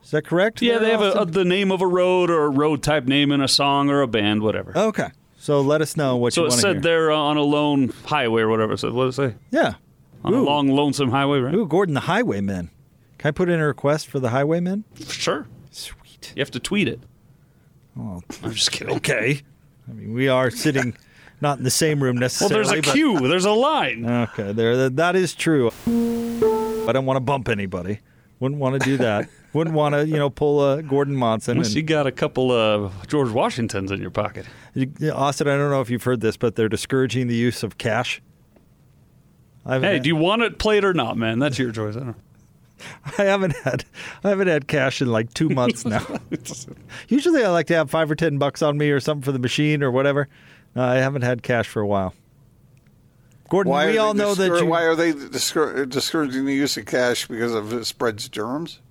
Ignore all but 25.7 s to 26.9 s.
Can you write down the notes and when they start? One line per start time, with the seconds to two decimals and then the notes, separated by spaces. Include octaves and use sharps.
25.87 A#3
26.42 A4